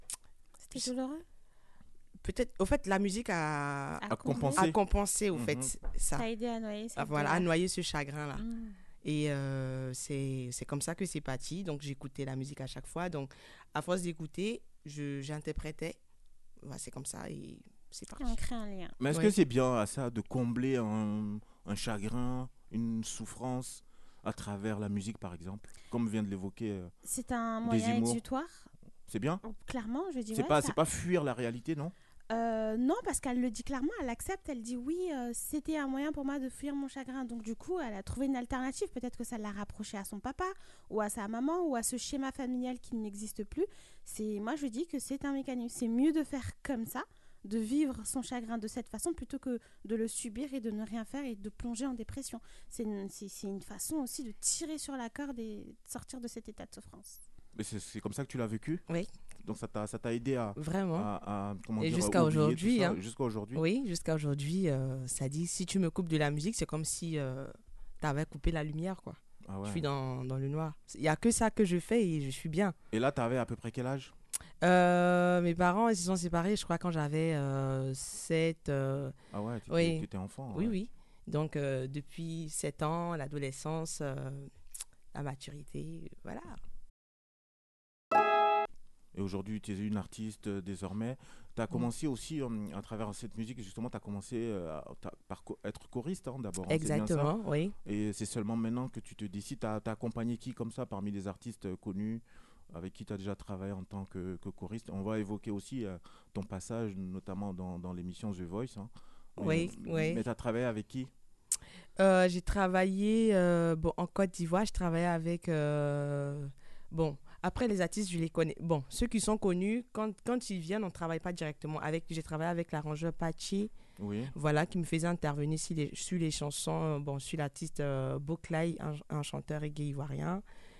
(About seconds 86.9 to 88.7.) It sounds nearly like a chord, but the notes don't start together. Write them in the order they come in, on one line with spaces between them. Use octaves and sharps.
E5 G#5 G#4